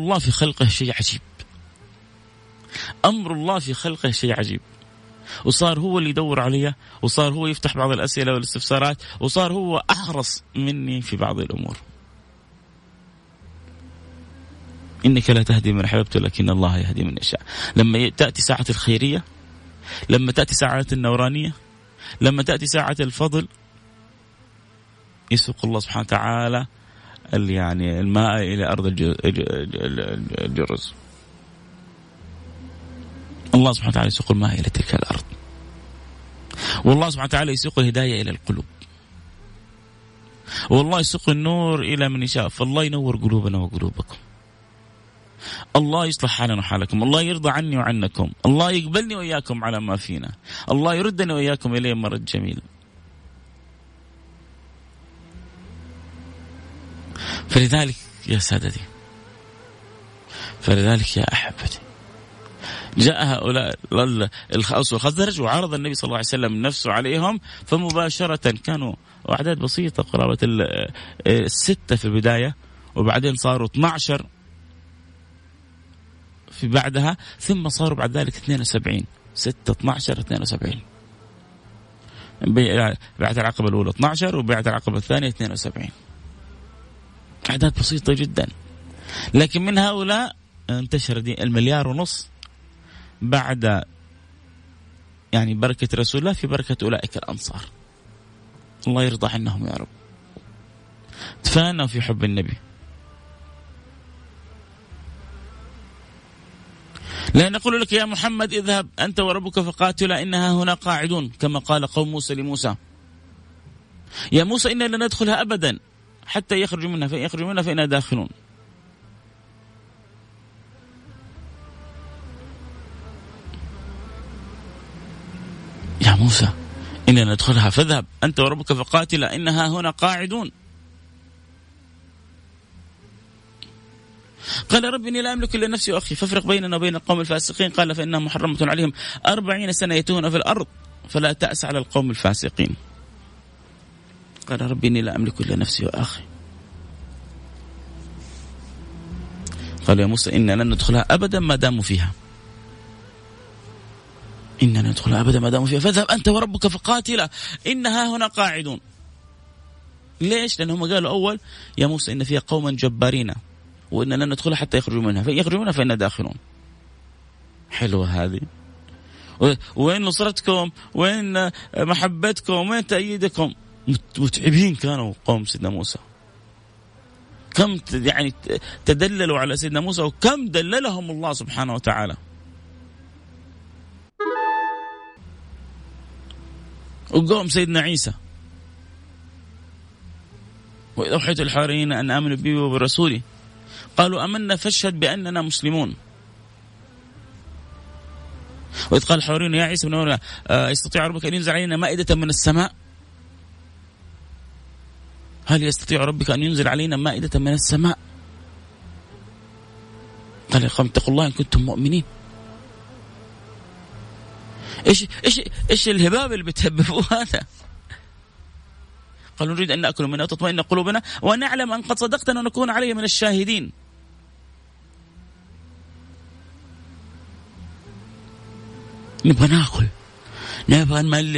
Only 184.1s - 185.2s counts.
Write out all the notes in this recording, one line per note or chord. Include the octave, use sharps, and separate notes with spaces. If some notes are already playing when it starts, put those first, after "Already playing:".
G#4
E4
B4
A5